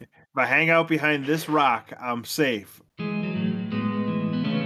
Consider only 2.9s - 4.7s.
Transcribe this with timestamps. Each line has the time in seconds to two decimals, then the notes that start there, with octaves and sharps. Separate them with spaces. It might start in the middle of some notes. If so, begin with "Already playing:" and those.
2.99 E3 G#3
3.23 F#3
3.35 A2
3.72 A2 G#3 B3
4.08 E3
4.33 B3
4.44 C#3 A3 C#4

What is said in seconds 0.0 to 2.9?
if I hang out behind this rock, I'm safe.